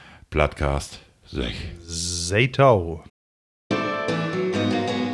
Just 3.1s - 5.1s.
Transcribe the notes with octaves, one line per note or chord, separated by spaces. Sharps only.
A3 D4 E4 A4 C5 D5
E3 A3 D4
F#3
G#2 F3 B3 D#5
F#3 A#3
F#3 G#3 B3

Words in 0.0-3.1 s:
Plattcast. Sech. Seitau.